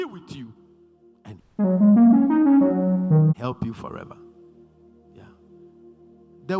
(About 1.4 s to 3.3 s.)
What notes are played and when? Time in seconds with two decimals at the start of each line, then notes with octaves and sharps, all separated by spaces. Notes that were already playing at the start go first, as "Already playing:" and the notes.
1.59 G#3
1.64 F#3
1.80 G#3
1.96 A#3
2.13 C#4
2.30 D#4
2.46 C#4
2.61 F#3
3.10 D#3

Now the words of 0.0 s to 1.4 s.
with you and